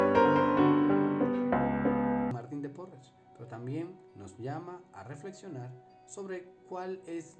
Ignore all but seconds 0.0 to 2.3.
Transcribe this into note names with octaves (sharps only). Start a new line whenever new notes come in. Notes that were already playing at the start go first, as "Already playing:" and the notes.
Already playing: G2 G3 B3 B4 C#5
A#4 C5
D3
A#4 C5
D3 F#4
G3
B3
C#2
B3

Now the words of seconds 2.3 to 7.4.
Martín de Porres, pero también nos llama a reflexionar sobre cuál es